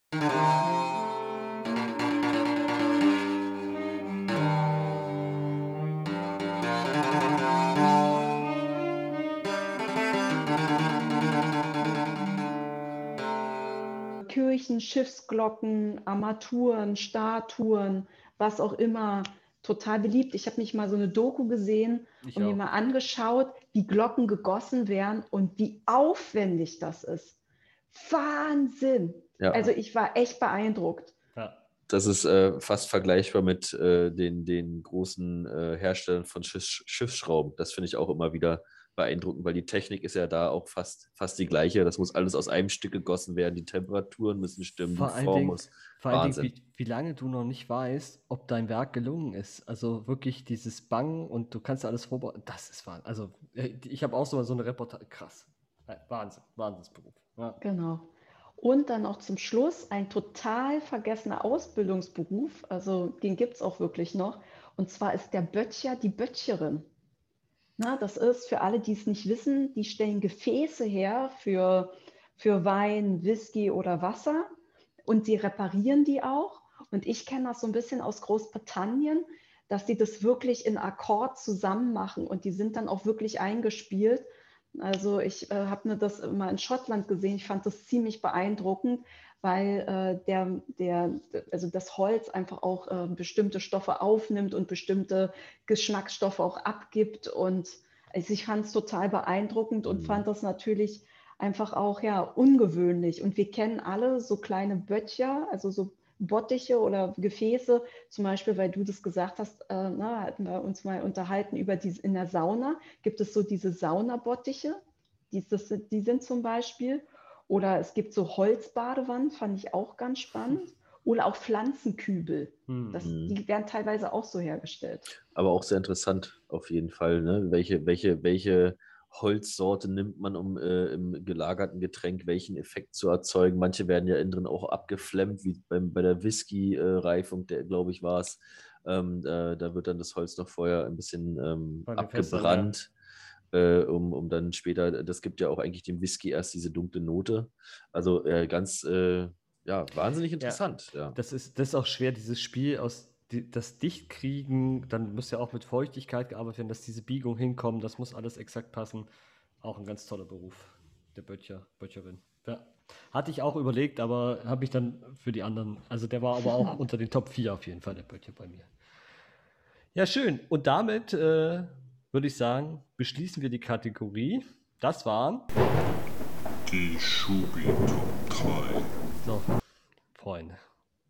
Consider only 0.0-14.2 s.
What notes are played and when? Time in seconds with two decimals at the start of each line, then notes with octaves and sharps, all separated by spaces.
0.12 D#3
0.21 D3
0.29 C3 D#3
0.64 F3
0.97 A3
1.65 A2 A#3
1.76 A#2
1.88 A2
1.99 A#2 D4
2.11 A2
2.23 A#2
2.33 A2
2.45 A#2
2.56 A2
2.68 A#2
2.79 A2
3.01 G2
3.69 D#4
4.02 G3
4.28 A2
4.36 G2 D#3
5.04 D3
5.73 D#3
6.06 G2 F3
6.40 G2 F3
6.62 A#2
6.85 C3
6.93 D3
7.03 C3
7.07 D3 F3
7.20 C3
7.29 D3
7.37 C3 F3
7.75 D3 G3
8.09 A3
8.43 D#4
8.77 F4
9.12 D#4
9.45 G3 D#4
9.79 A3 C4
9.88 G3
9.96 A3
10.13 G3
10.30 D#3
10.46 D3 A#3
10.57 D#3
10.68 D3
10.78 D#3
10.89 D3
11.00 D#3
11.10 D3
11.21 D#3
11.32 D3
11.42 D#3
11.52 D3
11.63 D#3
11.74 D3
11.83 D#3 A3
11.95 D3
12.05 D#3
12.16 D3 G3
12.26 D#3
12.37 D3
12.50 A3
13.18 C3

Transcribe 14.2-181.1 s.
Kirchen, Schiffsglocken, Armaturen, Statuen, was auch immer, total beliebt. Ich habe mich mal so eine Doku gesehen Ich und mir auch. mal angeschaut, wie Glocken gegossen werden und wie aufwendig das ist. Wahnsinn! Ja. Also ich war echt beeindruckt. Das ist äh, fast vergleichbar mit äh, den, den großen äh, Herstellern von Schiff, Schiffsschrauben. Das finde ich auch immer wieder beeindruckend, weil die Technik ist ja da auch fast, fast die gleiche. Das muss alles aus einem Stück gegossen werden. Die Temperaturen müssen stimmen, Vor die allen Form Dingen, muss. vor allen Wahnsinn. Dingen wie, wie lange du noch nicht weißt, ob dein Werk gelungen ist. Also wirklich dieses Bangen und du kannst alles vorbereiten. Das ist Wahnsinn. Also äh, ich habe auch so, so eine Reportage. Krass. Äh, Wahnsinn. Wahnsinnsberuf. Ja. Genau. Und dann noch zum Schluss ein total vergessener Ausbildungsberuf, also den gibt es auch wirklich noch, und zwar ist der Böttcher die Böttcherin. Na, das ist für alle, die es nicht wissen, die stellen Gefäße her für, für Wein, Whisky oder Wasser und sie reparieren die auch. Und ich kenne das so ein bisschen aus Großbritannien, dass die das wirklich in Akkord zusammen machen und die sind dann auch wirklich eingespielt. Also ich äh, habe mir das mal in Schottland gesehen. Ich fand das ziemlich beeindruckend, weil äh, der, der, also das Holz einfach auch äh, bestimmte Stoffe aufnimmt und bestimmte Geschmacksstoffe auch abgibt. Und also ich fand es total beeindruckend und Mhm. fand das natürlich einfach auch ja ungewöhnlich. Und wir kennen alle so kleine Böttcher, also so Bottiche oder Gefäße, zum Beispiel, weil du das gesagt hast, äh, na, hatten wir uns mal unterhalten über diese in der Sauna, gibt es so diese Saunabottiche, die, das, die sind zum Beispiel, oder es gibt so Holzbadewannen, fand ich auch ganz spannend, oder auch Pflanzenkübel, Hm. das, Mhm. die werden teilweise auch so hergestellt. Aber auch sehr interessant auf jeden Fall. Ne? Welche, welche, welche Holzsorte nimmt man, um äh, im gelagerten Getränk welchen Effekt zu erzeugen? Manche werden ja innen drin auch abgeflemmt, wie beim, bei der Whisky-Reifung, der glaube ich war es. Ähm, da, da wird dann das Holz noch vorher ein bisschen ähm, Bei den Fässern, abgebrannt, äh, um, um dann später, das gibt ja auch eigentlich dem Whisky erst diese dunkle Note. Also äh, ganz, äh, ja, wahnsinnig interessant. Ja. Das ist, das ist auch schwer, dieses Spiel aus die, das Dichtkriegen, dann muss ja auch mit Feuchtigkeit gearbeitet werden, dass diese Biegung hinkommen, das muss alles exakt passen. Auch ein ganz toller Beruf, der Böttcher, Böttcherin. Ja. Hatte ich auch überlegt, aber habe ich dann für die anderen, also der war aber auch unter den Top 4 auf jeden Fall, der Böttcher bei mir. Ja, schön. Und damit äh, würde ich sagen, beschließen wir die Kategorie. Das waren, Die Schubi Top 3. so, Freunde,